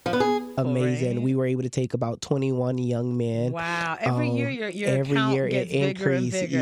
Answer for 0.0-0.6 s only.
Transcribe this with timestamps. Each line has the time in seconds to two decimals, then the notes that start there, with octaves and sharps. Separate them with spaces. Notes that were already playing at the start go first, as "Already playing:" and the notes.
0.06 F3
0.13 B3
0.20 G#4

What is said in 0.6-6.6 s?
amazing. right? We were able to take about twenty one young men. Wow. Every Um, year your, your every account year gets it bigger and bigger.